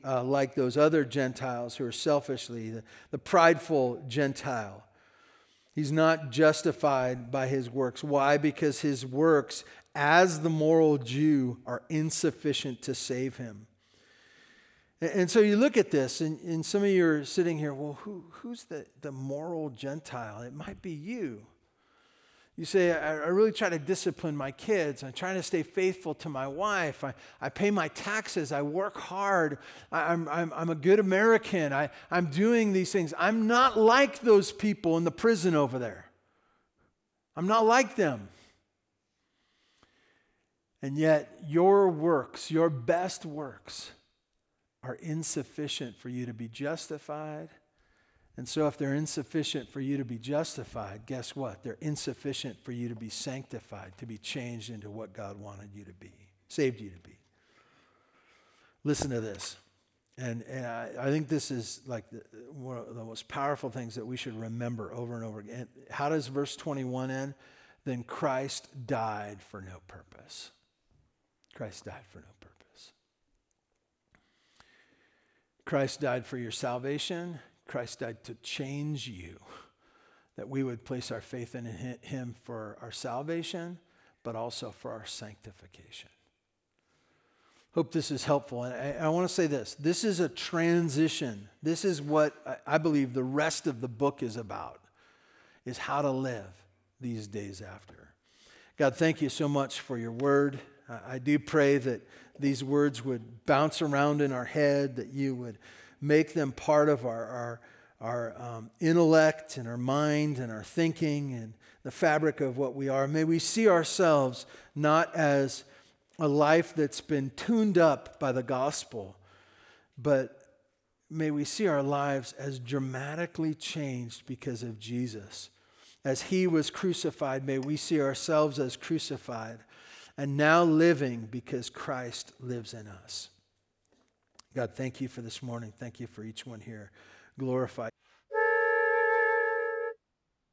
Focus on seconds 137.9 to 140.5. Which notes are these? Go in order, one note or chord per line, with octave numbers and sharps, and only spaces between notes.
A4 A#4 C#5